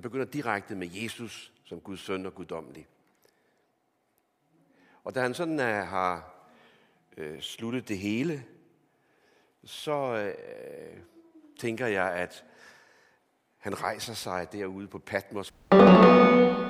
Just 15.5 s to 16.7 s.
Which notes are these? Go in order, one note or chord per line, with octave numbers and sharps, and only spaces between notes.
G3
B3
F#3
A3
B3